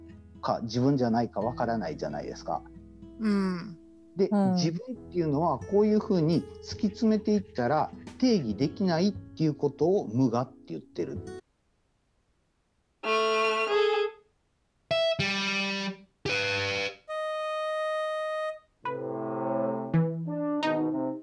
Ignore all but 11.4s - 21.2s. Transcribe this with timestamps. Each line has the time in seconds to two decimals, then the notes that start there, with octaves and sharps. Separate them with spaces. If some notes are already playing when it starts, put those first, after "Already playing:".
13.04 A3 F6
13.69 G#4 A4
14.91 E5
15.19 G3
16.26 G4 B4
17.09 D#5
18.85 A2 C3 B4
19.94 E3
20.28 D4
20.63 G#1 B2 D#4
20.91 C3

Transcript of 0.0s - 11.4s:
か自分じゃないかわからないじゃないですか。うん。で、うん自分っていうのはこういうふうに突き詰めていったら定義できないっていうことを無我って言ってる。